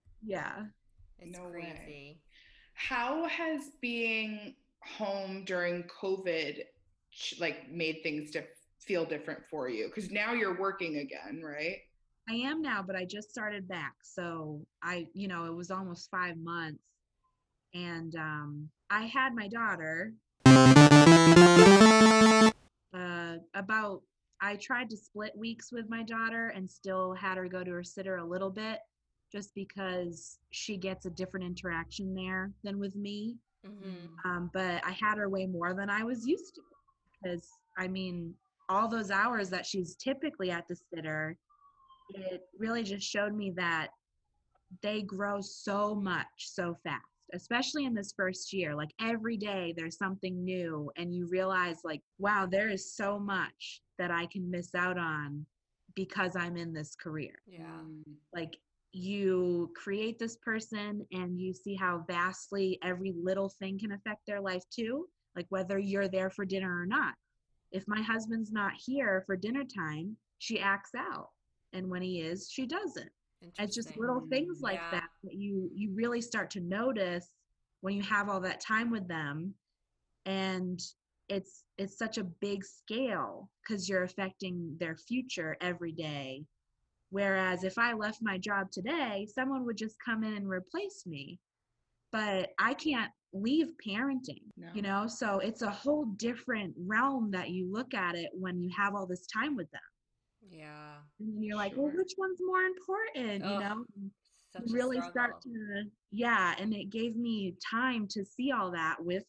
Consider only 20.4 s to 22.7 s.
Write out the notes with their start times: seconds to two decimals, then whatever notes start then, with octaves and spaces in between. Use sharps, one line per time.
20.46 C3 C4
20.76 D3 D4
20.91 D3 D4
21.06 E3 E4
21.36 F3 F4
21.59 A4
21.66 G3 G4
21.81 A3 A4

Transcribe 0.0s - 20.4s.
Yeah. It's no crazy. Way. How has being home during COVID like made things to feel different for you? Because now you're working again, right? I am now, but I just started back. So I, you know, it was almost five months. And um, I had my daughter